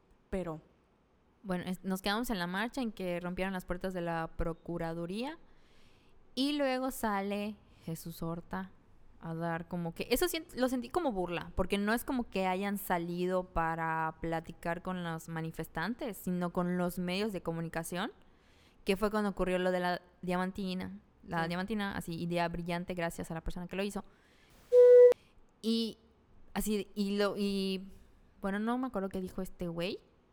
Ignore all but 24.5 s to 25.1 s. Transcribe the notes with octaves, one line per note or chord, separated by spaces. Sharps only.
B4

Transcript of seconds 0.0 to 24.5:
Pero Bueno, es- nos quedamos en la marcha en que rompieron las puertas de la Procuraduría y luego sale Jesús Horta a dar como que... Eso lo sentí como burla, porque no es como que hayan salido para platicar con los manifestantes, sino con los medios de comunicación, que fue cuando ocurrió lo de la diamantina. La Sí. diamantina, así, idea brillante gracias a la persona que lo hizo.